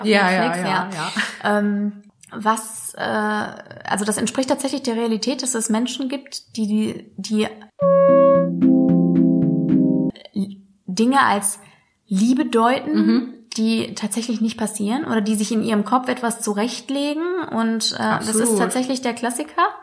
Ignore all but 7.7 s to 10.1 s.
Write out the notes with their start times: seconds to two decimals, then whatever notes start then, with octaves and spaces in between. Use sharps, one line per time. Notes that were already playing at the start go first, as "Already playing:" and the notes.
7.81 F3 C#5
8.09 G#3 C4 E4
8.35 F3
8.62 G#3 C4 E4
8.89 F3
9.16 G#3 C4 E4
9.42 D#3
9.69 G3 C4 D#4